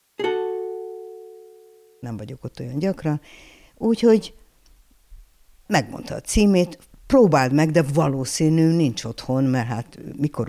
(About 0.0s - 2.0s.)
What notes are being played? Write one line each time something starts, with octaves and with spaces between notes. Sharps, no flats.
G#4
F#4 A4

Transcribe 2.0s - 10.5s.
nem vagyok ott olyan gyakran, úgyhogy megmondta a címét, próbáld meg, de valószínű nincs otthon, mert hát mikor